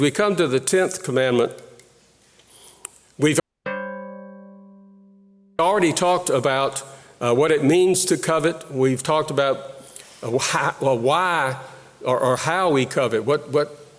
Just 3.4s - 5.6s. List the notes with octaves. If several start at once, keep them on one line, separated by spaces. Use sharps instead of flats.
G3 C5 C#5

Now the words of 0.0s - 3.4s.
we come to the 10th commandment, we've